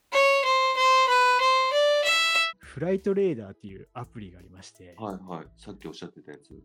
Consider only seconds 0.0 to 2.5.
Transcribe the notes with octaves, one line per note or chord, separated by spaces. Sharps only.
C#5
C5
C5
B4
C5
D5
E5